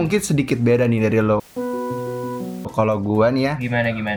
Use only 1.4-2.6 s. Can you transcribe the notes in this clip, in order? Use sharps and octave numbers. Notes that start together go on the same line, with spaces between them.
B3 B4
F#4
B2
F#4
B3
F#3